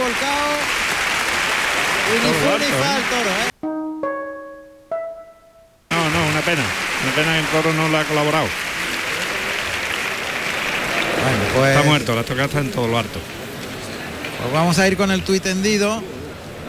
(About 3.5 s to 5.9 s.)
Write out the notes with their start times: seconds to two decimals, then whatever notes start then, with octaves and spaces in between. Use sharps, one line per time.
3.63 D#4
4.03 C#5
4.92 E5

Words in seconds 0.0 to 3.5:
volcado y ni alto, ni ¿eh? toro, ¿eh?